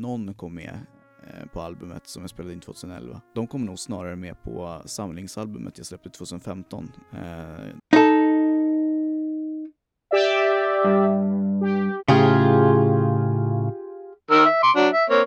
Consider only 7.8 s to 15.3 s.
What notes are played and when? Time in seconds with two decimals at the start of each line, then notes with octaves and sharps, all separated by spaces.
7.93 D#4 A4
10.11 G4 D5 E5
10.84 G2
11.61 G4
12.08 A2 C#3 F4 G4 G#4
14.31 D#3 A#4 E6
14.46 E5
14.63 C6 D6
14.76 F#3 D4
14.93 E5
15.10 A#3 C4 C#5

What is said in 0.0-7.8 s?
någon kom med eh, på albumet som jag spelade in 2011. De kom nog snarare med på samlingsalbumet jag släppte 2015, eh,